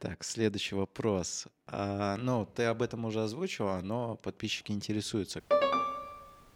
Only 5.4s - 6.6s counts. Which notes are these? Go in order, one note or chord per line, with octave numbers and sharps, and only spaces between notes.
D5
C#5
D6